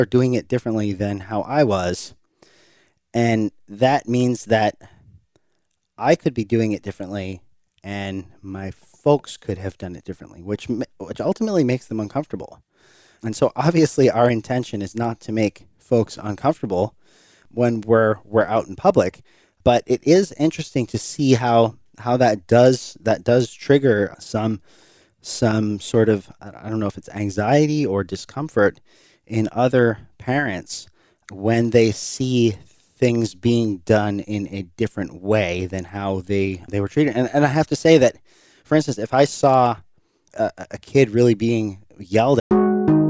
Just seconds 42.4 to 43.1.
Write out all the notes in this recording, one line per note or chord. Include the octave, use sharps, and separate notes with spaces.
G#3 F#4
D#3 D#4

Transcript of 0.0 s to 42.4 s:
are doing it differently than how I was. And that means that I could be doing it differently and my folks could have done it differently, which which ultimately makes them uncomfortable. And so obviously our intention is not to make folks uncomfortable when we're we're out in public, but it is interesting to see how how that does that does trigger some some sort of I don't know if it's anxiety or discomfort in other parents when they see things being done in a different way than how they they were treated. And and I have to say that, for instance, if I saw a, a kid really being yelled